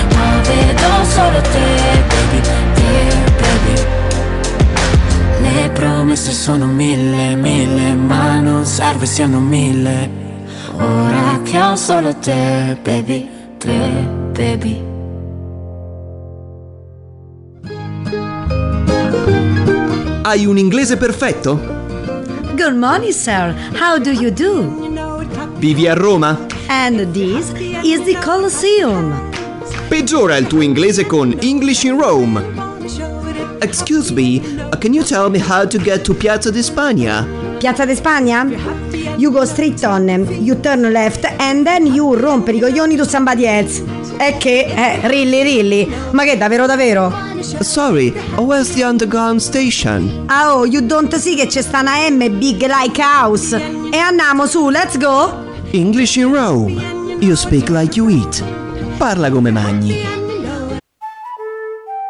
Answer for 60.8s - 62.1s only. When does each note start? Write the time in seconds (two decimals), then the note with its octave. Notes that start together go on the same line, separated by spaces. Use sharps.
61.02 A5
61.24 B5
61.38 A4
61.87 G5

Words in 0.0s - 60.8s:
Ma vedo solo te, baby, te, baby. Le promesse sono mille, mille Ma non serve siano mille. Ora che ho solo te, baby, te, baby Hai un inglese perfetto? Good morning, sir. How do you do? Vivi a Roma? And this is the Colosseum. Peggiora il tuo inglese con English in Rome. Excuse me, can you tell me how to get to Piazza di Spagna? Piazza di Spagna? You go straight on, you turn left and then you rompe i coglioni to somebody else. E che? Eh, really, really? Ma che davvero davvero? Sorry, where's the underground station? Ah oh, you don't see che c'è sta una M big like house. E andiamo su, let's go. English in Rome. You speak like you eat. Parla come magni.